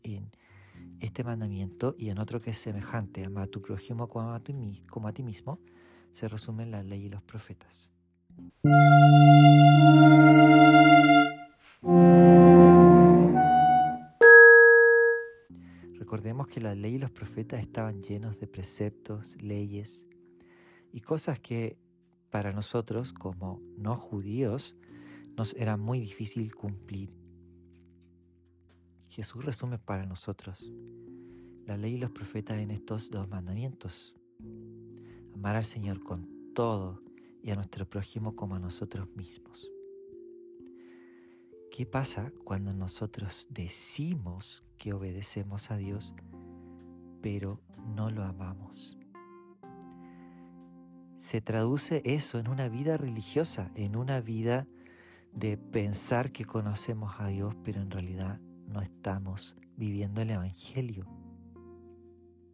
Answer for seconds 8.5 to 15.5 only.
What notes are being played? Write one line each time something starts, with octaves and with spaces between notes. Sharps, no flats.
D3 F5
D#4
E2 D3 D#3 F3 C4 F4
F#5
A#4 G#6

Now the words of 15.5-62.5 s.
Recordemos que la ley y los profetas estaban llenos de preceptos, leyes y cosas que para nosotros como no judíos nos era muy difícil cumplir. Jesús resume para nosotros la ley y los profetas en estos dos mandamientos. Amar al Señor con todo y a nuestro prójimo como a nosotros mismos. ¿Qué pasa cuando nosotros decimos que obedecemos a Dios, pero no lo amamos? se traduce eso en una vida religiosa, en una vida de pensar que conocemos a Dios, pero en realidad no estamos viviendo el Evangelio.